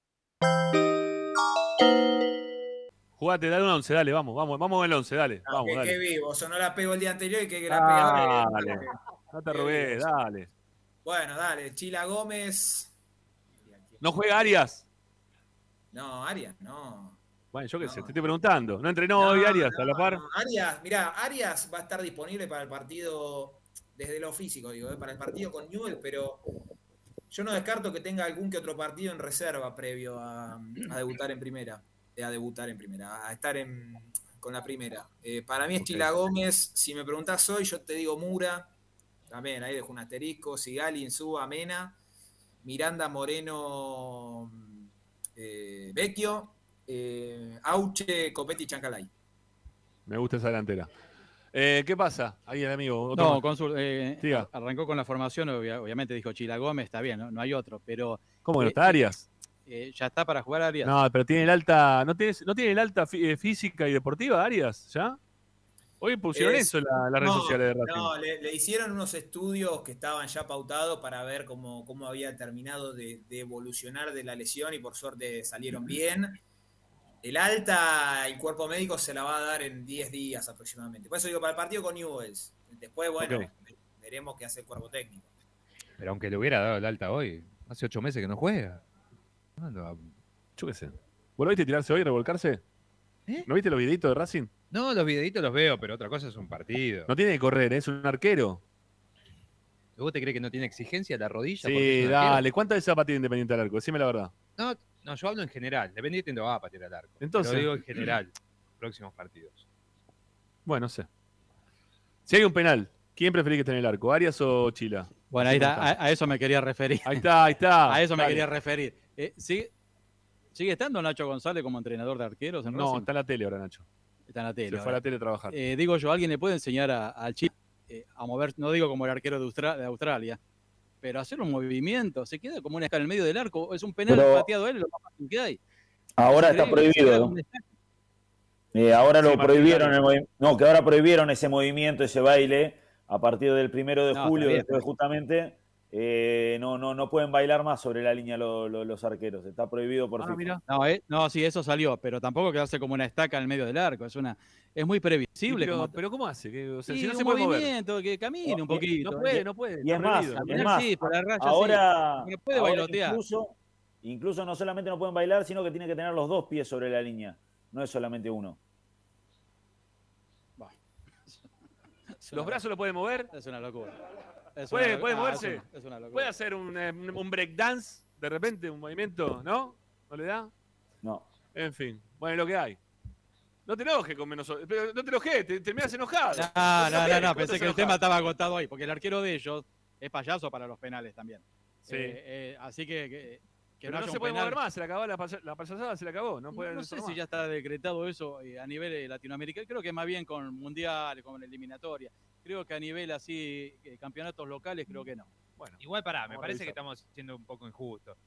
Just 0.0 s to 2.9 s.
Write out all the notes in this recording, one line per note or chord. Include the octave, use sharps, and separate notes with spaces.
E3 C5 G5 E6 G6
D#4 G4 D#5 D#6
G#5 A#5 C#6 D6 F6
E5
A#3 D#4 B4 C5 F#5 G7
B4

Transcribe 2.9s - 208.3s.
jugate. Dale un 11, dale, vamos, vamos, vamos el 11, dale. Ah, vamos, que, dale. que vivo, sonó la pego el día anterior y que, que la hoy. Dale. No te robé, dale. Bueno, dale, Chila Gómez. ¿No juega Arias? No, Arias, no. Bueno, yo qué sé, te estoy preguntando. ¿No entrenó hoy Arias a la par? No, Arias, mirá, Arias va a estar disponible para el partido, desde lo físico, digo, eh, para el partido con Newell, pero yo no descarto que tenga algún que otro partido en reserva previo a, a debutar en primera. A debutar en primera, a estar en, con la primera. Eh, para mí es Chila Gómez. Si me preguntás hoy, yo te digo Mura. También ahí dejo un asterisco. Sigali, Insúa, Mena. Miranda, Moreno, eh, Vecchio. eh, Auche, Copetti, Chancalay. Me gusta esa delantera. Eh, ¿Qué pasa? Ahí el amigo. otro No, más. cónsul, eh, arrancó con la formación, obvia- obviamente dijo Chila Gómez, está bien, no, no hay otro, pero ¿Cómo que no está Arias? Eh, ya está para jugar Arias. No, pero tiene el alta. ¿No tiene, no tiene el alta fí- eh, física y deportiva, Arias? ¿Ya? Hoy pusieron Es- eso en la- las redes no, sociales de Racing. No, le, le hicieron unos estudios que estaban ya pautados para ver cómo, cómo había terminado de, de evolucionar de la lesión y por suerte salieron bien. El alta, el cuerpo médico se la va a dar en 10 días aproximadamente. Por eso digo, para el partido con Newells. Después, bueno, veremos qué hace el cuerpo técnico. Pero aunque le hubiera dado el alta hoy, hace ocho meses que no juega. No, no, Yo qué sé. ¿Vos lo viste tirarse hoy, revolcarse? ¿Eh? ¿No viste los videitos de Racing? No, los videitos los veo, pero otra cosa es un partido. No tiene que correr, ¿eh? es un arquero. ¿Vos te crees que no tiene exigencia la rodilla? Sí, dale. ¿Cuántas veces ha patido Independiente al arco? Decime la verdad. No, no, yo hablo en general. Independiente no va a patear al arco. Entonces- Lo digo en general. Próximos partidos. Bueno, no sé. Si hay un penal, ¿quién preferís que esté en el arco? ¿Arias o Chila? Bueno, ahí está, a, a eso me quería referir. Ahí está, ahí está. A eso me Dale. quería referir. Eh, ¿sigue, ¿Sigue estando Nacho González como entrenador de arqueros en No, Racing? está en la tele ahora, Nacho. Está en la tele. Se fue a la tele a trabajar. Eh, digo yo, ¿alguien le puede enseñar a- al chip eh, a mover, no digo como el arquero de, Austra- de Australia, pero hacer un movimiento? Se queda como una escala en el medio del arco. Es un penal Pero- pateado él, lo más fácil que hay. Ahora está prohibido. Eh, ahora lo Sí, prohibieron, el no, que ahora prohibieron ese movimiento, ese baile, a partir del primero de No, julio, después justamente, eh, no, no, no pueden bailar más sobre la línea lo- lo- los arqueros, está prohibido por Ah, FIFA. No, eh, no, sí, eso salió, pero tampoco quedarse como una estaca en el medio del arco. Es una, es muy previsible. pero, como- pero ¿cómo hace? Que, o sea, Sí, si no un se puede mover. movimiento, que camine un poquito. No puede, no puede. Y es más, es más, sí, raya ahora, No puede ahora bailotear. incluso, incluso no solamente no pueden bailar, sino que tienen que tener los dos pies sobre la línea, no es solamente uno. ¿Los brazos lo puede mover? Es una locura. Es ¿Puede, una- puede ah, moverse? Es una, es una locura. ¿Puede hacer un, eh, un breakdance de repente, un movimiento? ¿No? ¿No le da? No. En fin, bueno, es lo que hay. No te enojes con menos. Pero no te enojes, te terminas enojado. No, no, no, no, ¿cómo pensé que el tema estaba agotado ahí, porque el arquero de ellos es payaso para los penales también. Sí. Eh, eh, así que, que, que Pero no, se puede penal- mover más, se le acabó la, pasa- la payasada, se le acabó. No, puede sé más. si ya está decretado eso eh, a nivel eh, latinoamericano. Creo que más bien con mundial, con eliminatoria. Creo que a nivel así, eh, campeonatos locales, creo que no. Bueno, Igual pará, me parece que estamos siendo un poco injustos.